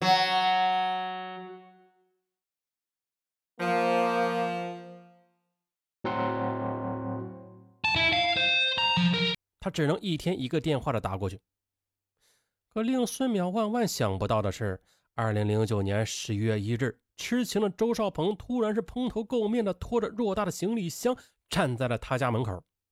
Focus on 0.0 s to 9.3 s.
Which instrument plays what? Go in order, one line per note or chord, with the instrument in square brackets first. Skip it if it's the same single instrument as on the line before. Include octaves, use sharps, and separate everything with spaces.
[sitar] F#3
[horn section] F3 [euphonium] A#3
[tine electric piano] A2 F#3 C4 F#5 C6
[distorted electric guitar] A5
E4
F5
C5
A#5
F3
A#4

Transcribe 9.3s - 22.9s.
他只能一天一个电话的打过去。可令孙淼万万想不到的是，二零零九年十一月一日，痴情的周少鹏突然是蓬头垢面的拖着偌大的行李箱站在了他家门口，